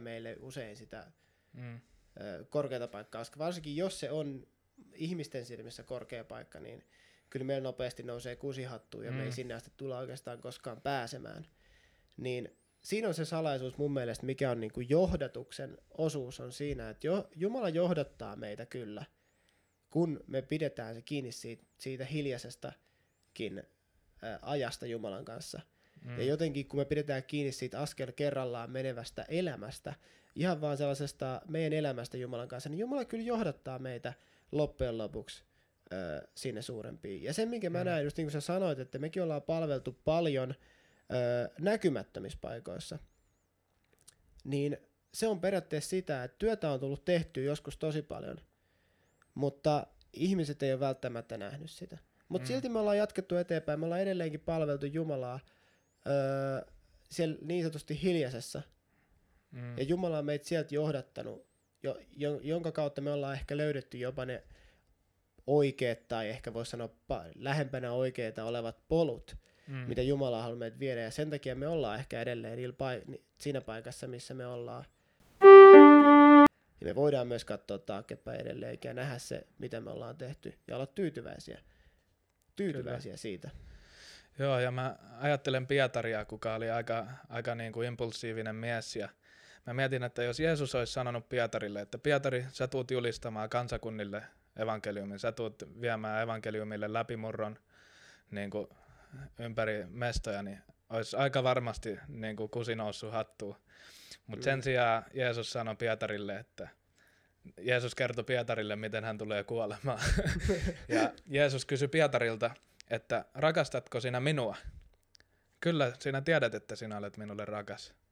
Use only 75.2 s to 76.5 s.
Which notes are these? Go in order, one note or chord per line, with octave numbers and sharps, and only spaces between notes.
G4
D4
D4